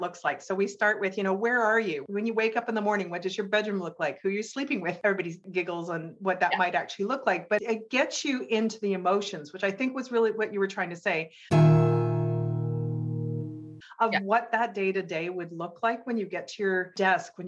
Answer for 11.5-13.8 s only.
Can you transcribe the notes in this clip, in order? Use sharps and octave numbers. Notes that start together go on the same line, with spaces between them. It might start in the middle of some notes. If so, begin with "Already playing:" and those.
A#2 D#3 E5 G#5